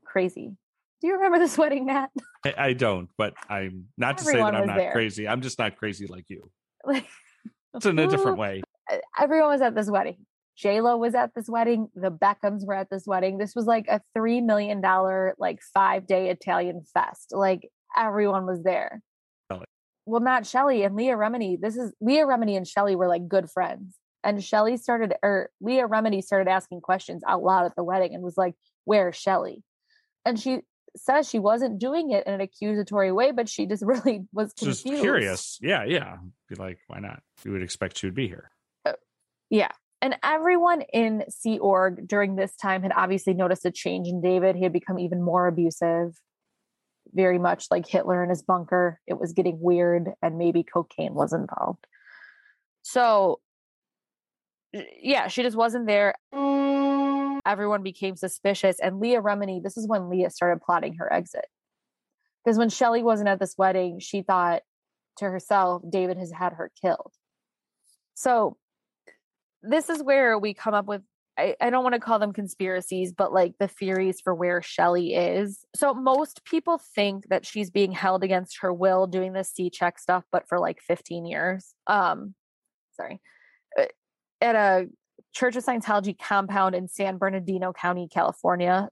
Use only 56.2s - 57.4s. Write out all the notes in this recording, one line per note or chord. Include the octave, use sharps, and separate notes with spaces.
C#4